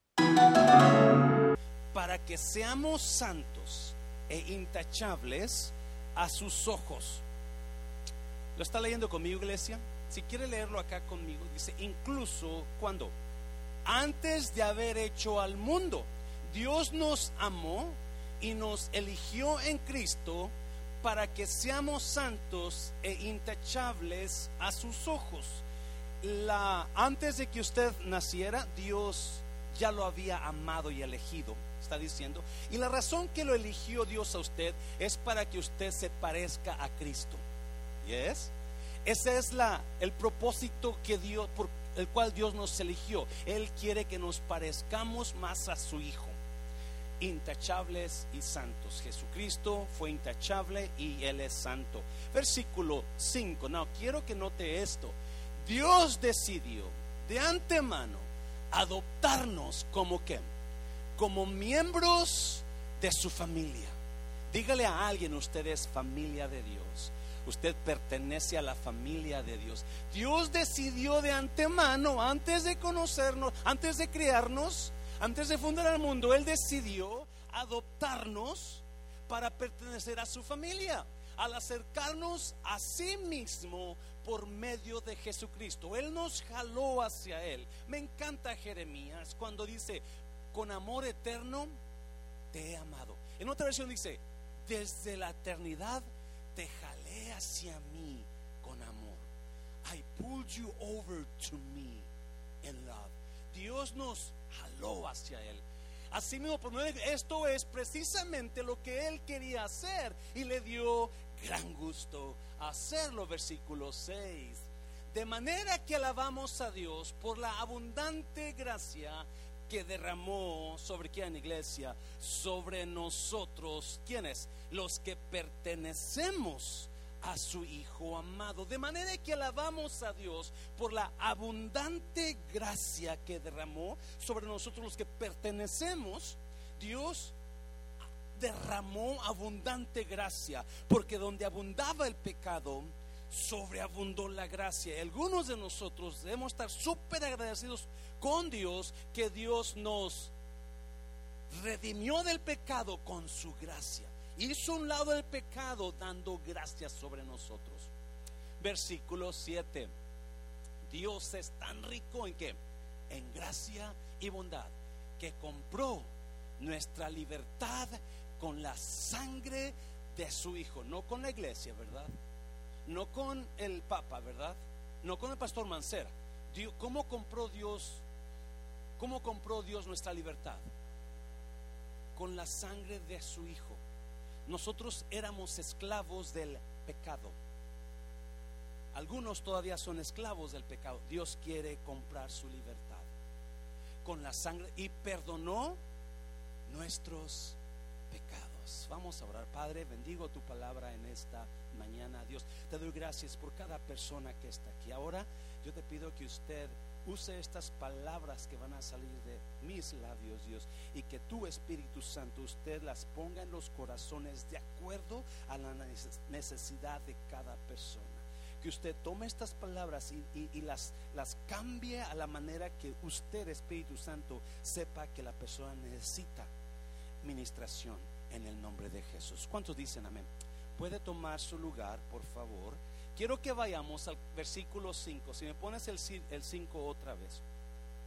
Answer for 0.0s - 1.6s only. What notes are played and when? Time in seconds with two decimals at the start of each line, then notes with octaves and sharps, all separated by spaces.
0.18 E3 G#5 B5
0.36 E3 F#5 A5
0.55 D2 E5 G#5
0.67 D5 F#5
0.73 C#3
0.79 C#5 E5
0.93 A3
1.11 C#3
1.29 A3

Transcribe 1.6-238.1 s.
para que seamos santos e intachables a sus ojos. ¿Lo está leyendo conmigo, iglesia? Si quiere leerlo acá conmigo, dice, incluso cuando, antes de haber hecho al mundo, Dios nos amó y nos eligió en Cristo para que seamos santos e intachables a sus ojos. La, antes de que usted naciera, Dios ya lo había amado y elegido, está diciendo. Y la razón que lo eligió Dios a usted es para que usted se parezca a Cristo. ¿Yes? Ese es la, el propósito que Dios, por el cual Dios nos eligió. Él quiere que nos parezcamos más a su Hijo intachables y santos. Jesucristo fue intachable y Él es santo. Versículo 5. No, quiero que note esto. Dios decidió de antemano adoptarnos como que, como miembros de su familia. Dígale a alguien, usted es familia de Dios. Usted pertenece a la familia de Dios. Dios decidió de antemano, antes de conocernos, antes de crearnos, antes de fundar el mundo, Él decidió adoptarnos para pertenecer a su familia, al acercarnos a sí mismo por medio de Jesucristo. Él nos jaló hacia Él. Me encanta Jeremías cuando dice, con amor eterno te he amado. En otra versión dice, desde la eternidad te jalé hacia mí con amor. I pulled you over to me in love. Dios nos jaló hacia Él. Así mismo, esto es precisamente lo que Él quería hacer y le dio gran gusto hacerlo. Versículo 6. De manera que alabamos a Dios por la abundante gracia que derramó sobre quién iglesia, sobre nosotros, quienes, los que pertenecemos a su Hijo amado. De manera que alabamos a Dios por la abundante gracia que derramó sobre nosotros los que pertenecemos. Dios derramó abundante gracia, porque donde abundaba el pecado, sobreabundó la gracia. Algunos de nosotros debemos estar súper agradecidos con Dios que Dios nos redimió del pecado con su gracia hizo un lado del pecado dando gracias sobre nosotros. Versículo 7. Dios es tan rico en que en gracia y bondad que compró nuestra libertad con la sangre de su hijo, no con la iglesia, ¿verdad? No con el papa, ¿verdad? No con el pastor Mancera. ¿Cómo compró Dios? ¿Cómo compró Dios nuestra libertad? Con la sangre de su hijo nosotros éramos esclavos del pecado. Algunos todavía son esclavos del pecado. Dios quiere comprar su libertad con la sangre y perdonó nuestros pecados. Vamos a orar. Padre, bendigo tu palabra en esta mañana. Dios, te doy gracias por cada persona que está aquí. Ahora yo te pido que usted use estas palabras que van a salir de mis labios, Dios, y que tu Espíritu Santo usted las ponga en los corazones de acuerdo a la necesidad de cada persona. Que usted tome estas palabras y, las, las cambie a la manera que usted, Espíritu Santo, sepa que la persona necesita ministración en el nombre de Jesús. ¿Cuántos dicen amén? Puede tomar su lugar, por favor. Quiero que vayamos al versículo 5. Si me pones el 5 otra vez.